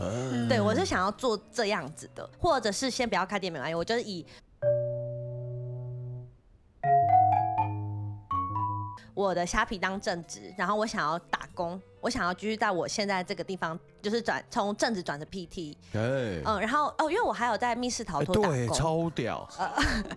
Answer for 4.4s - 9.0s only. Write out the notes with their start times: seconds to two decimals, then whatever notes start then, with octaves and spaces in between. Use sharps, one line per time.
4.62 B2 D5
6.84 C#3 F5
7.02 G#2
7.09 F#5
7.20 G#2
7.32 G#5
7.39 A2
7.57 G#2 A5
8.31 F#2 C#6
8.49 G#2
8.55 B5
8.68 G#2